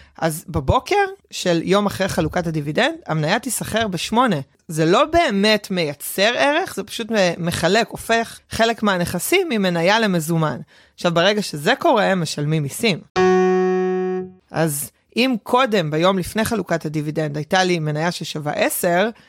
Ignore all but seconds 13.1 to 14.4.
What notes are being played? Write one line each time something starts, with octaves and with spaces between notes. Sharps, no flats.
F#3